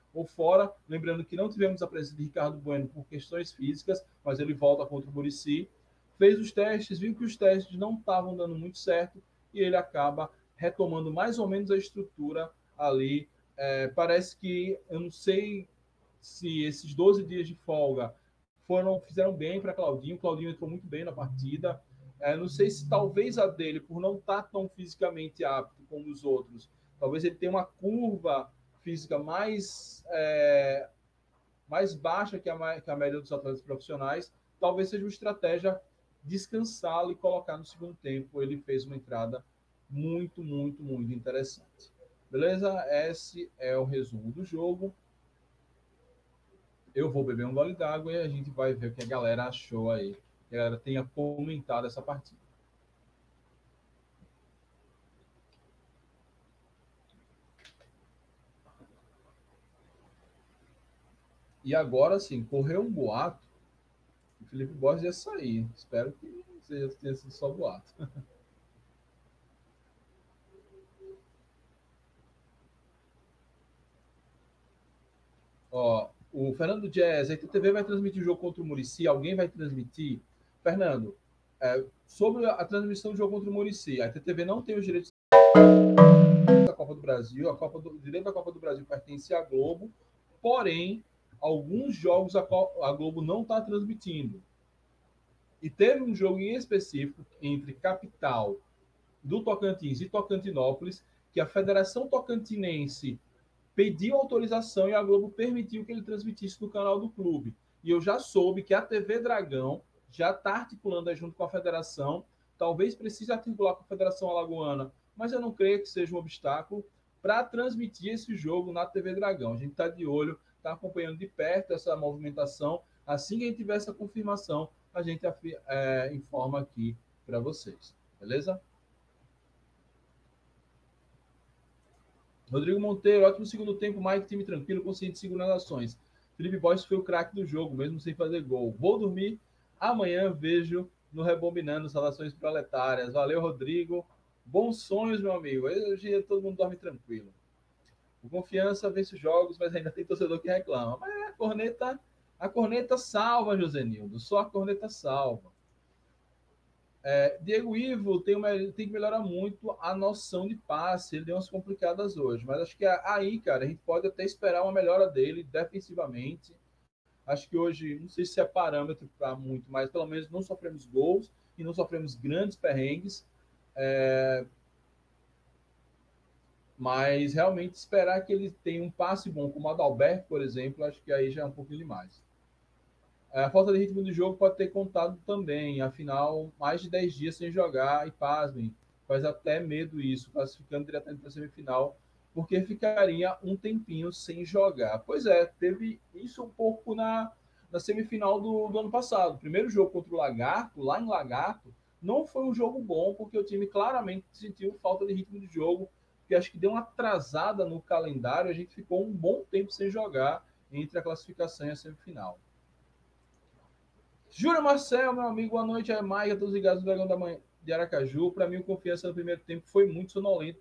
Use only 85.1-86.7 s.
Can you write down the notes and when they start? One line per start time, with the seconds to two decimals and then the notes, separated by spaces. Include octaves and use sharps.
85.32 A#4 C#5 E5 G5 B5
85.55 F#3 D#4 A4 B4 D#5 E5
85.98 D#3 F3 F#3 B4 D5
86.48 G3 C4 B4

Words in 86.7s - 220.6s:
da Copa do Brasil, a Copa do, o direito da Copa do Brasil pertence à Globo, porém, alguns jogos a, a Globo não está transmitindo. E teve um jogo em específico entre Capital do Tocantins e Tocantinópolis, que a Federação Tocantinense pediu autorização e a Globo permitiu que ele transmitisse no canal do clube. E eu já soube que a TV Dragão já está articulando junto com a federação, talvez precise articular com a Federação Alagoana, mas eu não creio que seja um obstáculo para transmitir esse jogo na TV Dragão. A gente está de olho, está acompanhando de perto essa movimentação. Assim que a gente tiver essa confirmação, a gente é, informa aqui para vocês. Beleza? Rodrigo Monteiro, ótimo segundo tempo, Mike, time tranquilo, consciente segurar as ações. Felipe Boys foi o craque do jogo, mesmo sem fazer gol. Vou dormir, amanhã vejo no Rebobinando Salações Proletárias. Valeu, Rodrigo. Bons sonhos, meu amigo. Hoje todo mundo dorme tranquilo. O Confiança vence os jogos, mas ainda tem torcedor que reclama. Mas a corneta, a corneta salva, Josenildo. Só a corneta salva. É, Diego Ivo tem, uma, tem que melhorar muito a noção de passe. Ele deu umas complicadas hoje, mas acho que aí, cara, a gente pode até esperar uma melhora dele defensivamente. Acho que hoje, não sei se é parâmetro para muito, mas pelo menos não sofremos gols e não sofremos grandes perrengues. É, mas realmente esperar que ele tenha um passe bom, como o Adalberto, por exemplo, acho que aí já é um pouquinho demais. É, a falta de ritmo do jogo pode ter contado também, afinal, mais de 10 dias sem jogar, e pasmem, faz até medo isso, classificando diretamente para a semifinal, porque ficaria um tempinho sem jogar. Pois é, teve isso um pouco na, na semifinal do, do ano passado. Primeiro jogo contra o Lagarto, lá em Lagarto, não foi um jogo bom, porque o time claramente sentiu falta de ritmo de jogo, que acho que deu uma atrasada no calendário, a gente ficou um bom tempo sem jogar entre a classificação e a semifinal. Júlio Marcel, meu amigo, boa noite. É Maia, todos ligados do Dragão da Manhã de Aracaju. Para mim, o confiança no primeiro tempo foi muito sonolento.